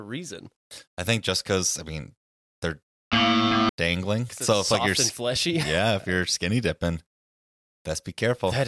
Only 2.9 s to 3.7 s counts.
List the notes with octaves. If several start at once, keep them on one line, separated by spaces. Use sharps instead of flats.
A2 A#3
A#3